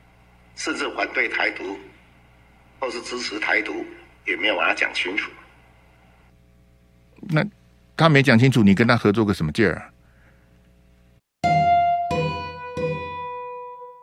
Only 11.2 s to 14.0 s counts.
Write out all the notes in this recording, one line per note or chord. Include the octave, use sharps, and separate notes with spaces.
F5
B4
B4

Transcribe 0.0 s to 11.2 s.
甚至反对台独，或是支持台独，也没有把它讲清楚。那他没讲清楚，你跟他合作个什么劲儿？